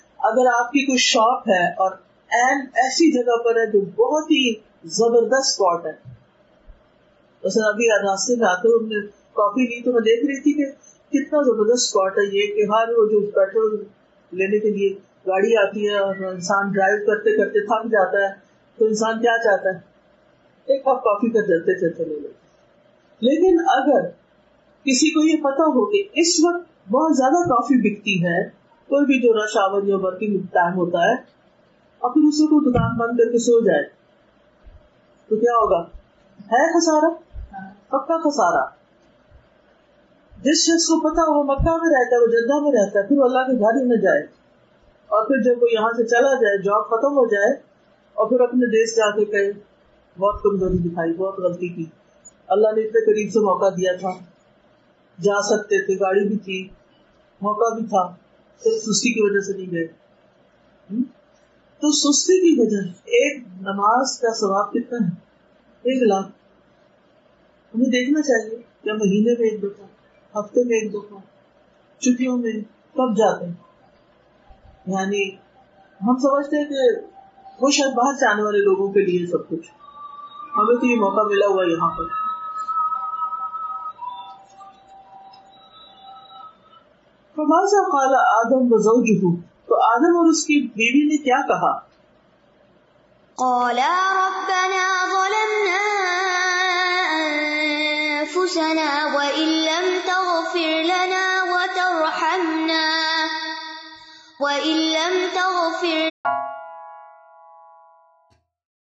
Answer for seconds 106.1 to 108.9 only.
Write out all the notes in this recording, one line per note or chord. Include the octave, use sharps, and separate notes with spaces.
E5 F5 G#5 B5 C#6 F6